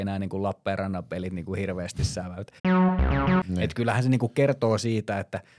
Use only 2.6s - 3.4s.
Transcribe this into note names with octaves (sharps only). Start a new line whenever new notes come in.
F#3
C2
C#3
F#3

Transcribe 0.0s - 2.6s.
ei nämä niin Lappeenrannan pelit niin kuin hirveästi säväytä.